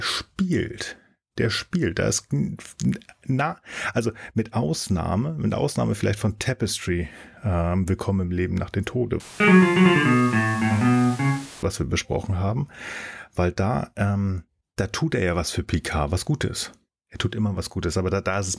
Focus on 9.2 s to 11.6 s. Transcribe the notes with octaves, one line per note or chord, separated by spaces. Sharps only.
G#3
F#3
F3
F#3
F3
D3
B2
A2
A2
G#2
B2
C#3